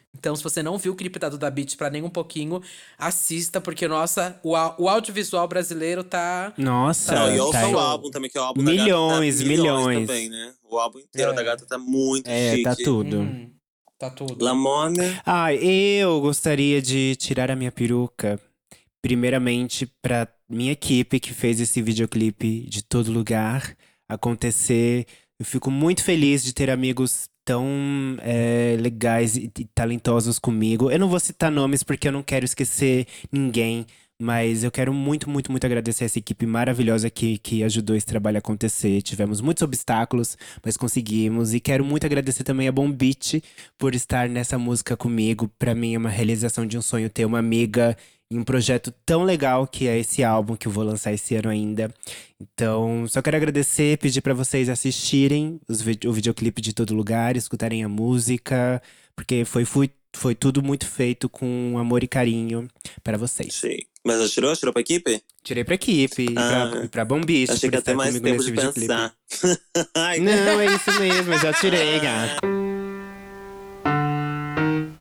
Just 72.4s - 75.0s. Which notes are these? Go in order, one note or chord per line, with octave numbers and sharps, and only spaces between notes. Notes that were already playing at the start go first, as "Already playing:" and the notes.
G3
D3
D#3